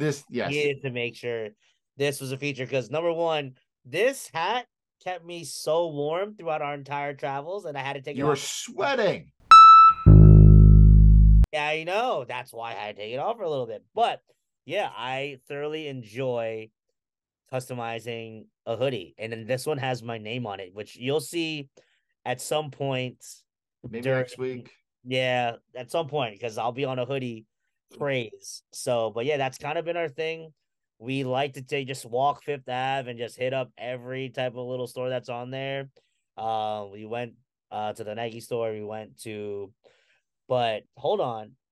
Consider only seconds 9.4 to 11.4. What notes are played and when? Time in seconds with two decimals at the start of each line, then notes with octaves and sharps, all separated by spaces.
9.51 E6
10.07 G#1